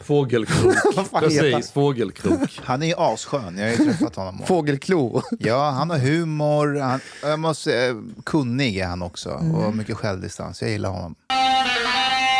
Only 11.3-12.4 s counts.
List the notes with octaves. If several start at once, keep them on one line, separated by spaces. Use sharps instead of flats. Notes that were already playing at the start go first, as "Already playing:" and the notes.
Already playing: C4
B3
A#3
B3
C4
C4